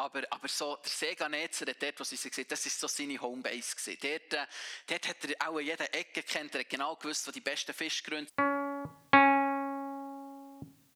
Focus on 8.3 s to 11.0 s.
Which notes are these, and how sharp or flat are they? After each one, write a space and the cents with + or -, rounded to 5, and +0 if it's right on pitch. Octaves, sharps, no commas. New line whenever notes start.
C#4 +25
C#4 -10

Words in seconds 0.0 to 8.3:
Aber, aber so, der See dort, wo sie gesehen das ist so seine Homebase. Dort, äh, dort hat er auch jede Ecke kennt, er hat genau gewusst, wo die besten Fischgründe